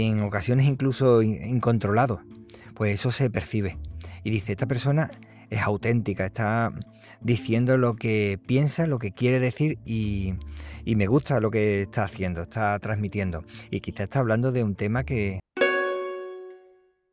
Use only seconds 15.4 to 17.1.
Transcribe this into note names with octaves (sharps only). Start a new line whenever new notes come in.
F#4 C#5